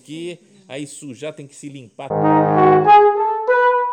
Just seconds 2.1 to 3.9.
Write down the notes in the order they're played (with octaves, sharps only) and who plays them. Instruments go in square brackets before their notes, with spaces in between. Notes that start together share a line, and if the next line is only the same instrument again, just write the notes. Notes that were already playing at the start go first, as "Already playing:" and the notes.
Already playing: [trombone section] G#2 D#3
D#4
F#4
G#4
A4
B4